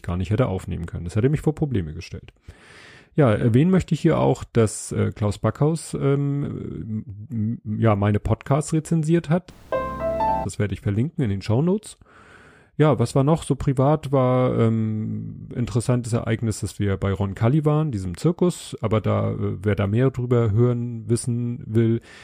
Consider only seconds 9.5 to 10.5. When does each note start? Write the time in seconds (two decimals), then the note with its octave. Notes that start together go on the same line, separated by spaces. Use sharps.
9.71 C2 C3 E3 A3 C4 C5
10.00 E5
10.20 A5
10.28 G5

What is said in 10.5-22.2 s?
Das werde ich verlinken in den Show Notes ja, was war noch so privat war ähm, interessantes Ereignis, dass wir bei Ron Cully waren, diesem Zirkus, aber da äh, wer da mehr drüber hören wissen will,